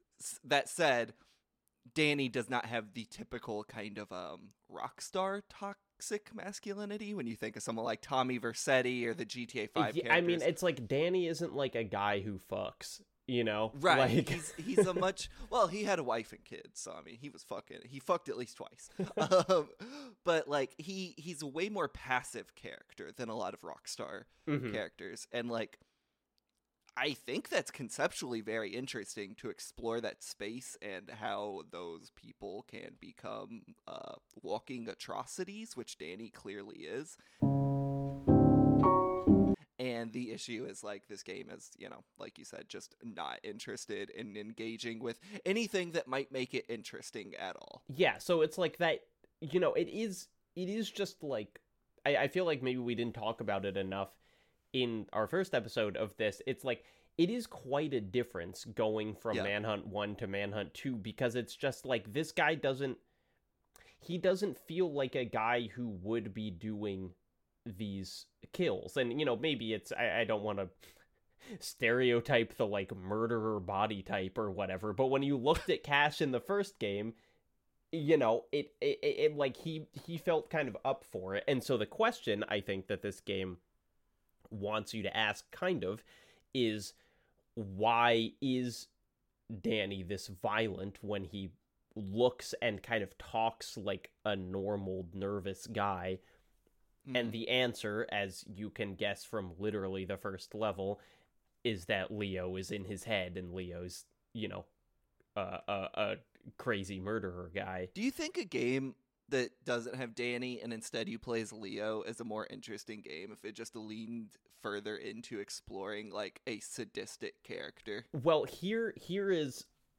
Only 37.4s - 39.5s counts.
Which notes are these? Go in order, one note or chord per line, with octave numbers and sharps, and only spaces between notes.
C#3
D#2 A2 D3 C4
F#4 C#5 A#5 C#6
A1 G3 D#4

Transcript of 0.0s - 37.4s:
that said, Danny does not have the typical kind of um, Rockstar toxic masculinity when you think of someone like Tommy Vercetti or the GTA 5 Yeah, i mean it's like danny isn't like a guy who fucks you know Right. like He's he's a much well, he had a wife and kids, so I mean he was fucking he fucked at least twice. um, but like he he's a way more passive character than a lot of Rockstar Mm-hmm. characters. And like I think that's conceptually very interesting to explore that space and how those people can become uh, walking atrocities, which Danny clearly is.